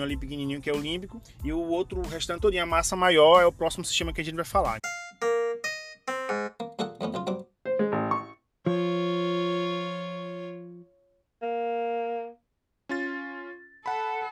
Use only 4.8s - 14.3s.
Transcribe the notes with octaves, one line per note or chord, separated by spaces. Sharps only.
F5
A#3
D#5
C4
G#2
A#3
A#2 A#3 G#4 A4 F#5
F2 A2 B3 C#4
B1 C#3 F4
G2 F#3 C4 D6
C5
G#3
A1
C#6
F3 F4 C#5
A#3
C#4 F4 A6
A4 F#5 B5